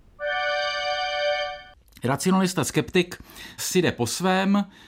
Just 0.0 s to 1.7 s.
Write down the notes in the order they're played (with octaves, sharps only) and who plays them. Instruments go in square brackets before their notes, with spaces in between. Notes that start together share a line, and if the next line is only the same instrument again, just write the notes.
[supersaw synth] D5 F#5 G6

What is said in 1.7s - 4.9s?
Racionalista, skeptik si jde po svém